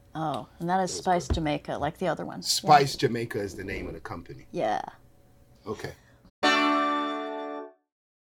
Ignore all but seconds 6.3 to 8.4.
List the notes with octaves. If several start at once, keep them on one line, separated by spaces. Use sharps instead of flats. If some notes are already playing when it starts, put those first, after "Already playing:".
A3 D4 F#4